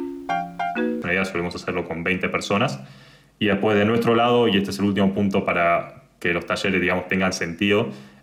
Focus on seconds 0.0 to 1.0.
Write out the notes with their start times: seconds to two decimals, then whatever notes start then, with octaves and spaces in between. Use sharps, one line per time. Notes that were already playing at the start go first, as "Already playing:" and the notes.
Already playing: C#4 F4
0.29 F3 F5 G5
0.59 F5 G5
0.75 A#3 D#4 F#4 B4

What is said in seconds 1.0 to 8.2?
una idea, solemos hacerlo con 20 personas. Y después de nuestro lado, y este es el último punto para que los talleres, digamos, tengan sentido,